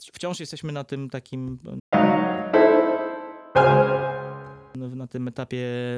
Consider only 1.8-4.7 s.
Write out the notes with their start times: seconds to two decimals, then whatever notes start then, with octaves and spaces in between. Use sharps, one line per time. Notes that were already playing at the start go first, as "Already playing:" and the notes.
1.93 F#3 D#4 D#5 F5
2.53 D#4 E4 A4 C5
3.55 C#2 C5 G#5 F6